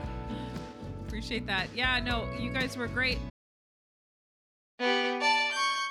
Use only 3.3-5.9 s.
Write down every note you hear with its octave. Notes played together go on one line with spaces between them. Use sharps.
B3 G4
D5 A5
C#6 G6